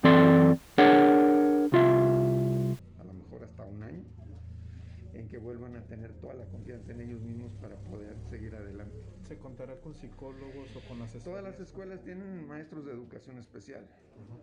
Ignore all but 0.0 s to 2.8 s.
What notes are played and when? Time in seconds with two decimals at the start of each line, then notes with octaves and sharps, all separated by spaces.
0.03 F#2 E3 C4 A4 D5 C6
0.78 D4 G#4 A#4 C#5 F#5
1.72 C2 F4 E5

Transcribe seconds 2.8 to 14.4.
a lo mejor hasta un año, en que vuelvan a tener toda la confianza en ellos mismos para poder seguir adelante. ¿Se contará con psicólogos o con asesores? Todas las escuelas tienen maestros de educación especial